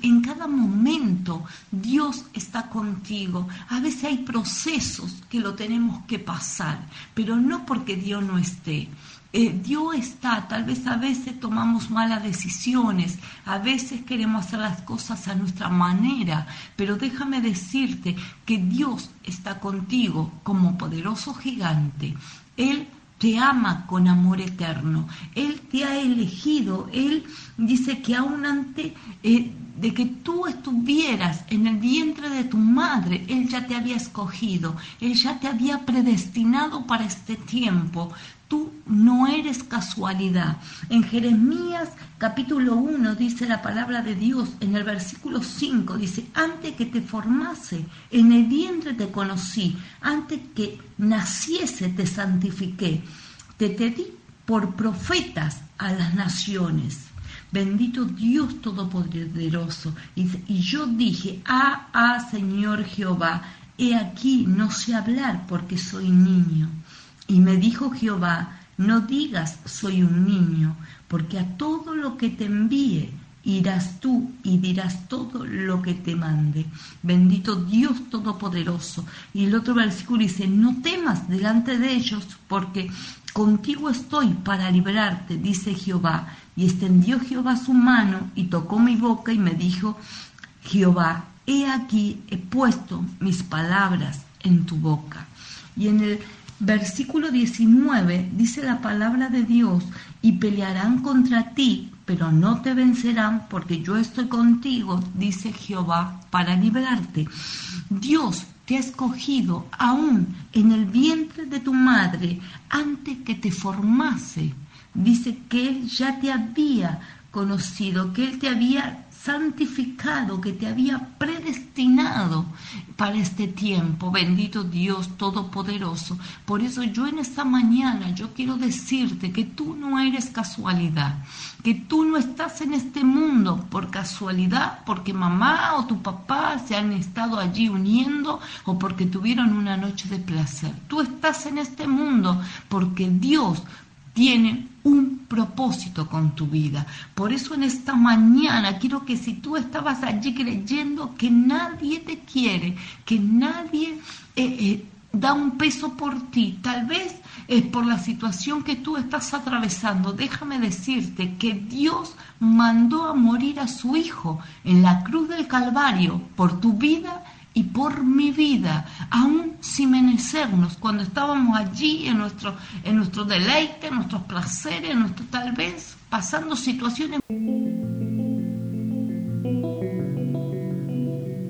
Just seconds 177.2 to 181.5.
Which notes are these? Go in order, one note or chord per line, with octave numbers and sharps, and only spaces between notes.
A3
C4
F3
A#2
A3
C4
F3
A#2
A3
C4
F3
A#2
B3
E4
F#3
C#3
B3
E4
F#3
C#3
B3
E4
F#3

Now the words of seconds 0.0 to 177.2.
en cada momento Dios está contigo. A veces hay procesos que lo tenemos que pasar, pero no porque Dios no esté. Eh, Dios está, tal vez a veces tomamos malas decisiones, a veces queremos hacer las cosas a nuestra manera, pero déjame decirte que Dios está contigo como poderoso gigante. Él te ama con amor eterno, Él te ha elegido, Él dice que aún antes eh, de que tú estuvieras en el vientre de tu madre, Él ya te había escogido, Él ya te había predestinado para este tiempo. Tú no eres casualidad. En Jeremías capítulo 1 dice la palabra de Dios, en el versículo 5 dice, antes que te formase, en el vientre te conocí, antes que naciese te santifiqué, te, te di por profetas a las naciones. Bendito Dios Todopoderoso. Y, yo dije, ah, ah, Señor Jehová, he aquí, no sé hablar porque soy niño. Y me dijo Jehová, no digas soy un niño, porque a todo lo que te envíe irás tú y dirás todo lo que te mande. Bendito Dios Todopoderoso. Y el otro versículo dice, no temas delante de ellos, porque contigo estoy para librarte, dice Jehová. Y extendió Jehová su mano y tocó mi boca y me dijo, Jehová, he aquí, he puesto mis palabras en tu boca. Y en el versículo 19 dice la palabra de Dios, y pelearán contra ti, pero no te vencerán porque yo estoy contigo, dice Jehová, para liberarte. Dios te ha escogido aún en el vientre de tu madre antes que te formase. Dice que Él ya te había conocido, que Él te había santificado, que te había predestinado para este tiempo. Bendito Dios Todopoderoso. Por eso yo en esta mañana yo quiero decirte que tú no eres casualidad, que tú no estás en este mundo por casualidad, porque mamá o tu papá se han estado allí uniendo o porque tuvieron una noche de placer. Tú estás en este mundo porque Dios tiene un propósito con tu vida. Por eso en esta mañana quiero que si tú estabas allí creyendo que nadie te quiere, que nadie eh, eh, da un peso por ti, tal vez es por la situación que tú estás atravesando, déjame decirte que Dios mandó a morir a su Hijo en la cruz del Calvario por tu vida y por mi vida, aún sin merecernos, cuando estábamos allí en nuestro, en nuestro deleite, en nuestros placeres, en nuestro, tal vez pasando situaciones